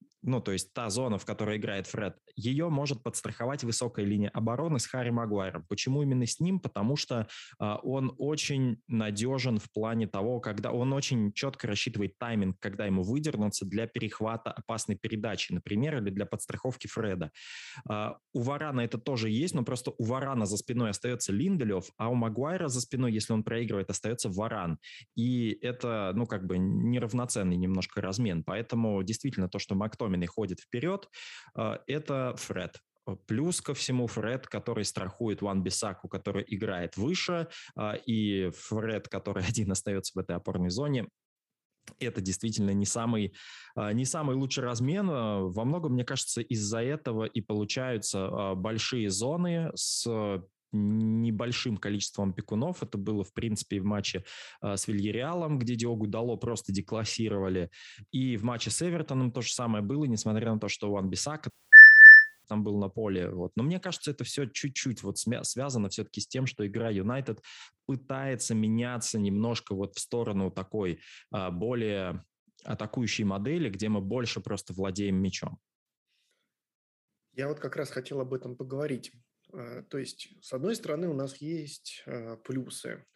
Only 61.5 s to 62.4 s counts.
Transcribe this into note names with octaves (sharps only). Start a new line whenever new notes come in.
A6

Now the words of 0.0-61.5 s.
ну, то есть та зона, в которой играет Фред, ее может подстраховать высокая линия обороны с Харри Магуайром. Почему именно с ним? Потому что э, он очень надежен в плане того, когда он очень четко рассчитывает тайминг, когда ему выдернуться для перехвата опасной передачи, например, или для подстраховки Фреда. Э, у Варана это тоже есть, но просто у Варана за спиной остается Линделев, а у Магуайра за спиной, если он проигрывает, остается Варан. И это, ну, как бы неравноценный немножко размен. Поэтому действительно то, что Мактомин Доминой ходит вперед, э, это Фред. Плюс ко всему Фред, который страхует Ван Бисаку, который играет выше, э, и Фред, который один остается в этой опорной зоне, это действительно не самый, э, не самый лучший размен. Во многом, мне кажется, из-за этого и получаются большие зоны с небольшим количеством пекунов. Это было, в принципе, в матче э, с Вильяреалом, где Диогу Дало просто деклассировали. И в матче с Эвертоном то же самое было, несмотря на то, что Ван Бисака